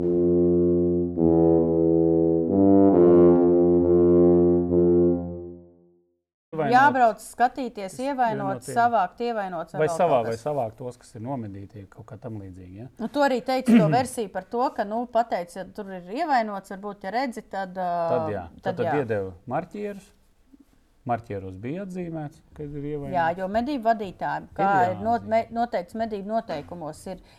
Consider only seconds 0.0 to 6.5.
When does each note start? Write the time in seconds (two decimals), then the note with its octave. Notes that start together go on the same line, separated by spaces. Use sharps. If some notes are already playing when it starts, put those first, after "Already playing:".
Already playing: F2
1.17 E2
1.61 E2
2.49 G2
2.92 F2
3.37 F2
3.81 F2
4.69 F2